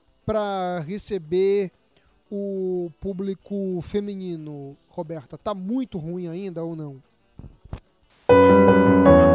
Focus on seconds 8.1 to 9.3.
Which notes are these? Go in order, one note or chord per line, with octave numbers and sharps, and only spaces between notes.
F#2 B4
G3
F#2 B4
F#2
E2 C#5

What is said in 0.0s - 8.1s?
para receber o público feminino, Roberta? Tá muito ruim ainda ou não?